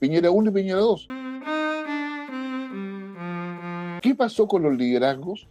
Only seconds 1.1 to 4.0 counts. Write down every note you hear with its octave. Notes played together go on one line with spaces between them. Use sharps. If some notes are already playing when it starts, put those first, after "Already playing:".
Already playing: C4
D#4
D4
C4
G3
F3
F3